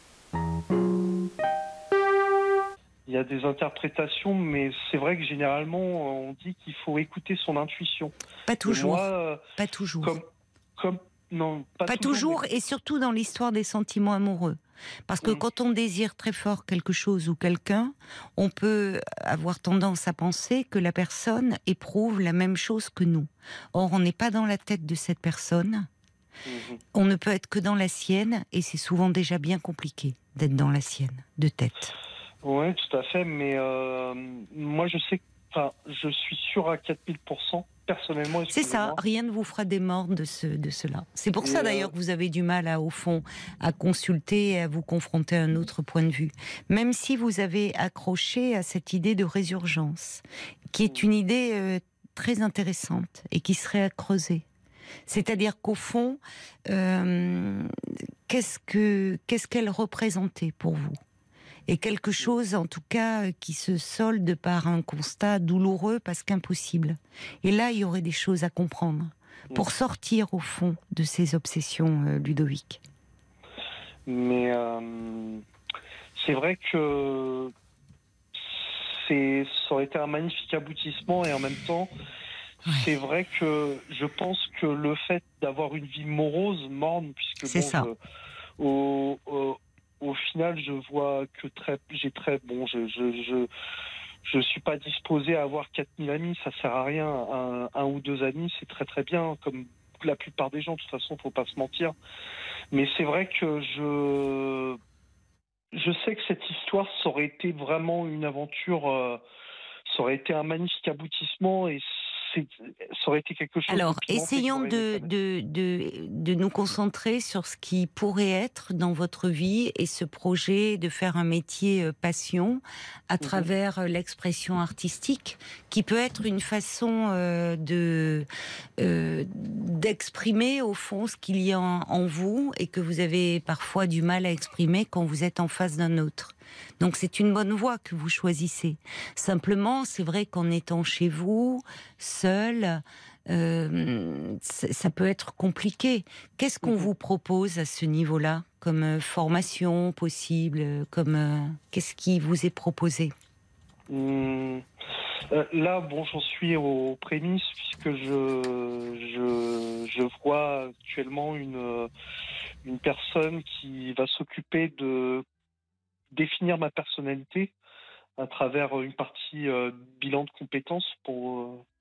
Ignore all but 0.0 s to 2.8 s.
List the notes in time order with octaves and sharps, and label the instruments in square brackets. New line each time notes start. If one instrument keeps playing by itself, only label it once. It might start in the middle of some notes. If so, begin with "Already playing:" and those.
[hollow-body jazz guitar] E2 A#5
F#3 F4 G#4
D#5 G5
[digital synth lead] G4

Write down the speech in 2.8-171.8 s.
Il y a des interprétations, mais c'est vrai que généralement on dit qu'il faut écouter son intuition. Pas toujours. Moi, euh, pas toujours. comme, comme non, pas, pas toujours, et surtout dans l'histoire des sentiments amoureux. Parce que Mm. quand on désire très fort quelque chose ou quelqu'un, on peut avoir tendance à penser que la personne éprouve la même chose que nous. Or, on n'est pas dans la tête de cette personne. Mhm. On ne peut être que dans la sienne, et c'est souvent déjà bien compliqué d'être dans la sienne, de tête. Oui, tout à fait. Mais euh, moi, je sais, enfin, je suis sûr à 4000%, personnellement. C'est ça, rien ne vous fera démordre de, ce, de cela. C'est pour Et, ça euh, d'ailleurs que vous avez du mal, à, au fond, à consulter et à vous confronter à un autre point de vue. Même si vous avez accroché à cette idée de résurgence, qui est une idée euh, très intéressante et qui serait à creuser. C'est-à-dire qu'au fond, qu'est-ce que qu'est-ce qu'elle représentait pour vous? Et quelque chose, en tout cas, qui se solde par un constat douloureux parce qu'impossible. Et là, il y aurait des choses à comprendre pour sortir, au fond, de ces obsessions, euh, Ludovic. Mais euh, c'est vrai que c'est, ça aurait été un magnifique aboutissement et en même temps, Ouais. c'est vrai que je pense que le fait d'avoir une vie morose, morne, puisque C'est bon, ça. au, au final, je vois que très, j'ai très bon, je, je, suis pas disposé à avoir 4000 amis, ça sert à rien. Un, ou deux amis, c'est très très bien, comme la plupart des gens. De toute façon, faut pas se mentir. Mais c'est vrai que je, je sais que cette histoire, ça aurait été vraiment une aventure, euh, ça aurait été un magnifique aboutissement et ça aurait été quelque chose. Alors, essayons de, de, de, de nous concentrer sur ce qui pourrait être dans votre vie et ce projet de faire un métier euh, passion à travers euh, l'expression artistique, qui peut être une façon euh, de euh, d'exprimer au fond ce qu'il y a en, en vous et que vous avez parfois du mal à exprimer quand vous êtes en face d'un autre. Donc c'est une bonne voie que vous choisissez. Simplement, c'est vrai qu'en étant chez vous, seul, euh, ça peut être compliqué. Qu'est-ce qu'on Mhm. vous propose à ce niveau-là comme euh, formation possible, comme euh, qu'est-ce qui vous est proposé? Euh, là, bon, j'en suis aux prémices puisque je, je, je vois actuellement une, une personne qui va s'occuper de définir ma personnalité à travers une partie euh, bilan de compétences pour, euh,